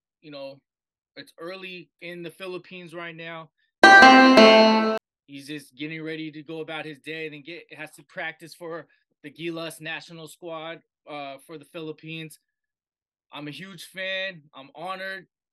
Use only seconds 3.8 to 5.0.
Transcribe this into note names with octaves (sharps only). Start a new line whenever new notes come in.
G4
C4
A3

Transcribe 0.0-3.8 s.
You know, it's early in the Philippines right now.